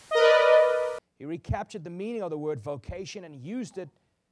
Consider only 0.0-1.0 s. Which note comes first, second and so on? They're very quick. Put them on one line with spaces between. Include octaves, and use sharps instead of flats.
D#5 A#4 B4 D5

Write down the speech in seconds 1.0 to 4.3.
He recaptured the meaning of the word vocation and used it